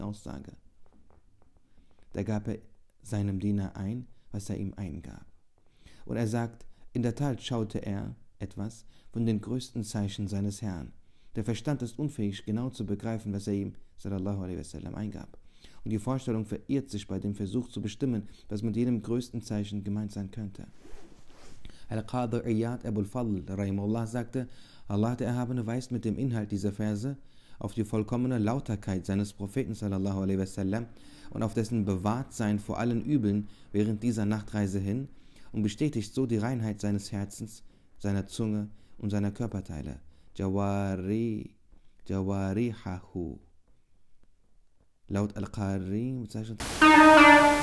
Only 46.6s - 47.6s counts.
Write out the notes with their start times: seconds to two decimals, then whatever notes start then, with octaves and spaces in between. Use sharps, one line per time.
46.81 D#4
46.94 D4
47.00 D#4
47.17 D4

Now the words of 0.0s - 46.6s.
Aussage. Da gab er seinem Diener ein, was er ihm eingab. Und er sagt, in der Tat schaute er etwas von den größten Zeichen seines Herrn. Der Verstand ist unfähig, genau zu begreifen, was er ihm sallallahu alaihi wasallam eingab und die Vorstellung verirrt sich bei dem Versuch zu bestimmen, was mit jedem größten Zeichen gemeint sein könnte. Al-Qadr Iyad Abul Fadl Rahimullah sagte, Allah der Erhabene weist mit dem Inhalt dieser Verse auf die vollkommene Lauterkeit seines Propheten sallallahu alaihi wasallam und auf dessen Bewahrtsein vor allen Übeln während dieser Nachtreise hin und bestätigt so die Reinheit seines Herzens, seiner Zunge und seiner Körperteile. Jawari, Jawarihahu. Laut Al-Qari bezeichnet